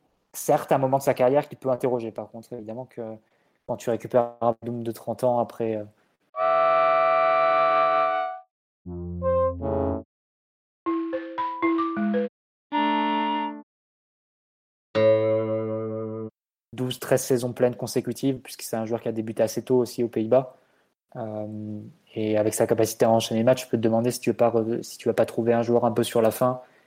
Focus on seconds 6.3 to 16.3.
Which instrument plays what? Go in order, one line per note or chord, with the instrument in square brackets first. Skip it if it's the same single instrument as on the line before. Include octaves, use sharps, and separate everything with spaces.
[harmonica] E5 F#5 D6
[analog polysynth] F2
[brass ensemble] C5
D#2 A2 C#3
[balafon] E4
C5
B5
E4
D6
G#3
B4
[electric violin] A3 D4 [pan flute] A#5
[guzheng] A2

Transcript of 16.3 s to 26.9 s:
12-13 saisons pleines consécutives, puisque c'est un joueur qui a débuté assez tôt aussi aux Pays-Bas, euh, et avec sa capacité à enchaîner les matchs, je peux te demander si tu ne vas pas trouver un joueur un peu sur la fin